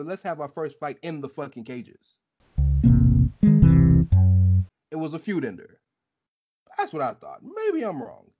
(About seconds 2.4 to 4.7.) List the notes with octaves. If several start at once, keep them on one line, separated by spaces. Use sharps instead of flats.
C#2
E1 A1 C3 A#3
D#3 G#3
E1 C2 C3 E3
F#2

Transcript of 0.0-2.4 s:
Let's have our first fight in the fucking cages.